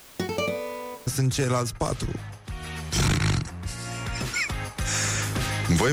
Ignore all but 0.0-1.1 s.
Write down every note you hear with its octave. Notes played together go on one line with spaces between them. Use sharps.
F#4
A4
D5
B3